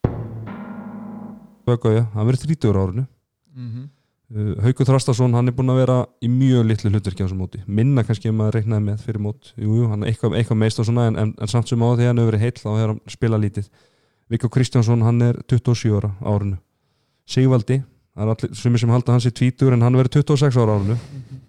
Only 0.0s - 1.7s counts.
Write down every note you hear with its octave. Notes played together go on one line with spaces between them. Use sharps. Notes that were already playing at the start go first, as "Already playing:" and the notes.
A2
A1 G3 G#3 A#3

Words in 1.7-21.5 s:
vögauja hann verður 30 ára árinu. Mm Uh, Haukur Þrastason, hann er búin að vera í mjög litlu hlutverki á þessum móti. Minna kannski ef maður reiknaði með fyrir mót. Jú, jú, hann er eitthvað, eitthvað meist og svona en, en, en samt sem á því hann hefur verið heill þá hefur hann spilað lítið. Viggo Kristjánsson, hann er 27 ára árinu. Sigvaldi, það er allir sumir sem halda hans í tvítur en hann verið 26 ára árinu.